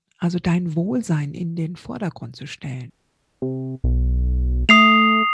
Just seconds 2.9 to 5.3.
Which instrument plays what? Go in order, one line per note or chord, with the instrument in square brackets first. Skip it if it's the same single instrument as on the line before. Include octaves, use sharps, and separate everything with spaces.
[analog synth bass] C3
B1
[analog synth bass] A3 [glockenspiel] D#6 C7 F7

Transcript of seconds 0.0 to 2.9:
Also dein Wohlsein in den Vordergrund zu stellen.